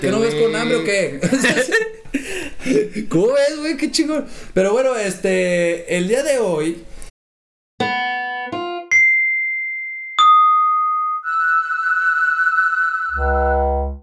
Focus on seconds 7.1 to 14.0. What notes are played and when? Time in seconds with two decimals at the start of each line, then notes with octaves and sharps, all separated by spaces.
7.80 B3
8.52 F4
8.92 C7
10.19 D#6
11.23 E6 F#6
13.10 C#2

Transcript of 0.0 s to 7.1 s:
¿Que no ves con hambre o qué? ¿Cómo ves, güey? Qué chingón. Pero bueno, este, el día de hoy,